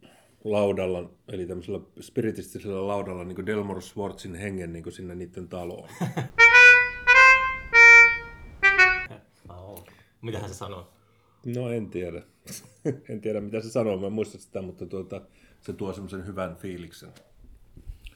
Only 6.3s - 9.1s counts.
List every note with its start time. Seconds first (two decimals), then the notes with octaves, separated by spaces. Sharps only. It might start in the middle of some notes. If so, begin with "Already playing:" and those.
6.39 A#4
6.53 B4
7.08 B4
7.14 C5
7.74 A#4
8.64 G4
8.78 F#4